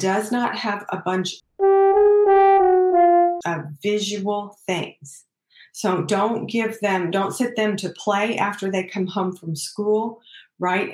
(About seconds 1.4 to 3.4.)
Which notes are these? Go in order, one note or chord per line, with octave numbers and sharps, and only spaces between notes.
G4
G#4
G4
F#4
F4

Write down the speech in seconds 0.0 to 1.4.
does not have a bunch